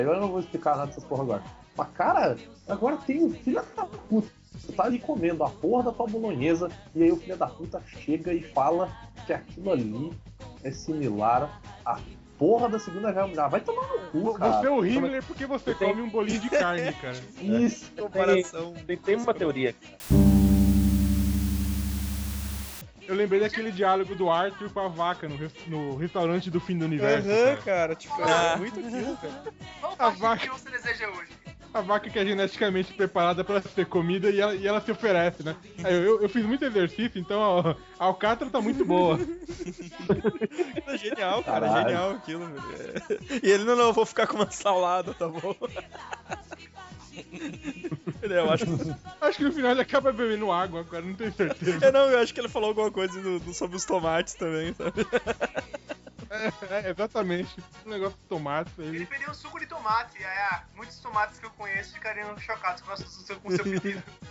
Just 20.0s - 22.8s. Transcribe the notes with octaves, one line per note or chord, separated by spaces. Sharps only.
C#2 G2 G3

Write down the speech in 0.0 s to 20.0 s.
Eu não vou explicar nada dessas porra agora. Mas, cara, agora tem um filho da puta. Tu tá ali comendo a porra da tua bolonhesa, e aí o filho da puta chega e fala que aquilo ali é similar à porra da Segunda Guerra Mundial. Vai tomar no cu, cara. Você é o Himmler porque você come um bolinho de carne, cara. Isso, Comparação. Tem, tem uma teoria.